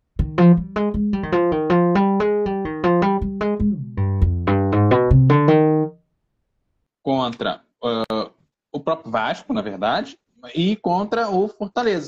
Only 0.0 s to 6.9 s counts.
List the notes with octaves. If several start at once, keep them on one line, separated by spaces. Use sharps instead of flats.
D#3
F3
G3
G#3
G#3
G3
D#3
F3
D#3
F3
G3
G#3
G3
D#3
F3
G3
G3
G#3
G#3
B2
G2
F2
G2
G#2
B2
C3
D3
D#3